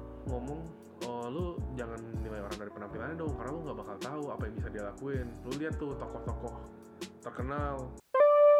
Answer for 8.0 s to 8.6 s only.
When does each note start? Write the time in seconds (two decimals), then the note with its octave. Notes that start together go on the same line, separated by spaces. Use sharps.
8.14 C5
8.20 D5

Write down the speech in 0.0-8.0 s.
ngomong oh lu jangan nilai orang dari penampilannya dong karena lu nggak bakal tahu apa yang bisa dia lakuin. Lu lihat tuh tokoh-tokoh terkenal